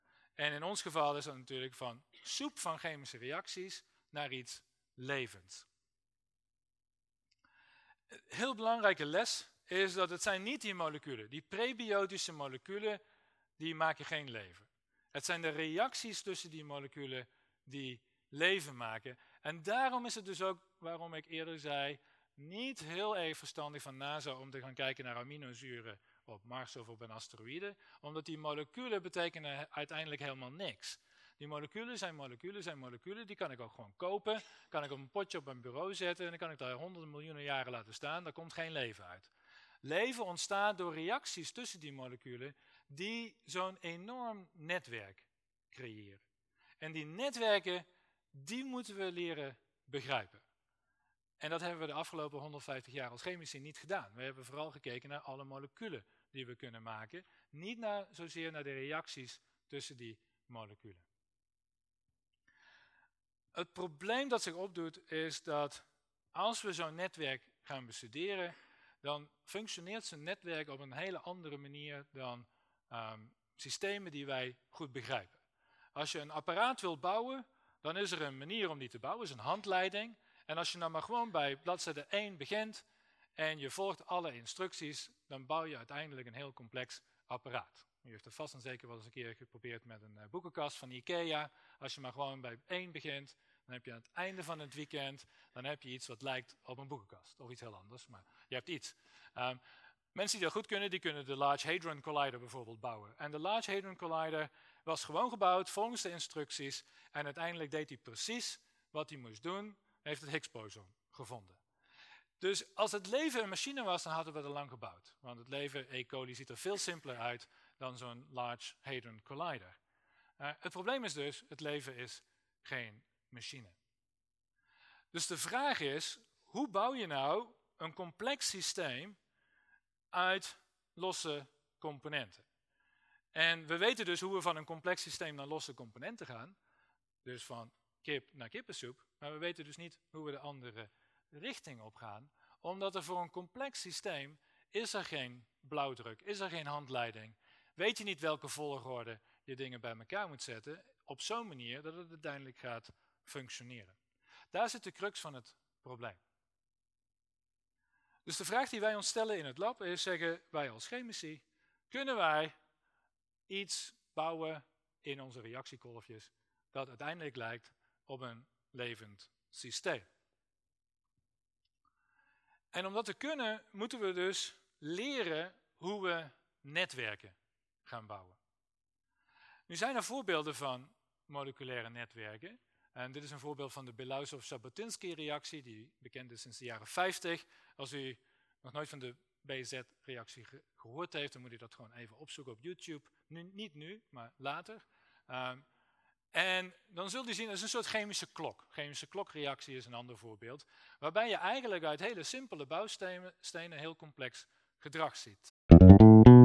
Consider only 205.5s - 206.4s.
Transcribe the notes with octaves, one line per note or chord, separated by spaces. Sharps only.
E2
F#2
G2
A2
B2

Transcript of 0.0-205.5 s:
En in ons geval is dat natuurlijk van soep van chemische reacties naar iets levends. Een heel belangrijke les is dat het zijn niet die moleculen, die prebiotische moleculen, die maken geen leven. Het zijn de reacties tussen die moleculen die leven maken. En daarom is het dus ook waarom ik eerder zei, niet heel erg verstandig van NASA om te gaan kijken naar aminozuren op Mars of op een asteroïde, omdat die moleculen betekenen uiteindelijk helemaal niks. Die moleculen zijn moleculen zijn moleculen, die kan ik ook gewoon kopen, kan ik op een potje op mijn bureau zetten en dan kan ik daar honderden miljoenen jaren laten staan, daar komt geen leven uit. Leven ontstaat door reacties tussen die moleculen die zo'n enorm netwerk creëren. En die netwerken, die moeten we leren begrijpen. En dat hebben we de afgelopen 150 jaar als chemici niet gedaan. We hebben vooral gekeken naar alle moleculen die we kunnen maken, niet naar, zozeer naar de reacties tussen die moleculen. Het probleem dat zich opdoet is dat als we zo'n netwerk gaan bestuderen, dan functioneert zo'n netwerk op een hele andere manier dan um, systemen die wij goed begrijpen. Als je een apparaat wilt bouwen, dan is er een manier om die te bouwen, is een handleiding. En als je dan maar gewoon bij bladzijde 1 begint en je volgt alle instructies, dan bouw je uiteindelijk een heel complex apparaat. U heeft het vast en zeker wel eens een keer geprobeerd met een eh, boekenkast van Ikea. Als je maar gewoon bij 1 begint, dan heb je aan het einde van het weekend, dan heb je iets wat lijkt op een boekenkast. Of iets heel anders, maar je hebt iets. Um, mensen die dat goed kunnen, die kunnen de Large Hadron Collider bijvoorbeeld bouwen. En de Large Hadron Collider was gewoon gebouwd volgens de instructies. En uiteindelijk deed hij precies wat hij moest doen, heeft het Higgs-boson gevonden. Dus als het leven een machine was, dan hadden we al lang gebouwd. Want het leven, E. coli, ziet er veel simpeler uit dan zo'n Large Hadron Collider. Uh, het probleem is dus, het leven is geen machine. Dus de vraag is, hoe bouw je nou een complex systeem uit losse componenten? En we weten dus hoe we van een complex systeem naar losse componenten gaan. Dus van kip naar kippensoep. Maar we weten dus niet hoe we de andere richting op gaan. Omdat er voor een complex systeem is er geen blauwdruk, is er geen handleiding. Weet je niet welke volgorde je dingen bij elkaar moet zetten op zo'n manier dat het uiteindelijk gaat functioneren. Daar zit de crux van het probleem. Dus de vraag die wij ons stellen in het lab is, zeggen wij als chemici, kunnen wij iets bouwen in onze reactiekolfjes dat uiteindelijk lijkt op een levend systeem. En om dat te kunnen, moeten we dus leren hoe we netwerken gaan bouwen. Nu zijn er voorbeelden van moleculaire netwerken. En dit is een voorbeeld van de Belousov-Sabotinsky-reactie, die bekend is sinds de jaren 50. Als u nog nooit van de BZ-reactie gehoord heeft, dan moet u dat gewoon even opzoeken op YouTube. Nu, niet nu, maar later. Um, En dan zult u zien, dat is een soort chemische klok. Chemische klokreactie is een ander voorbeeld. Waarbij je eigenlijk uit hele simpele bouwstenen heel complex gedrag ziet.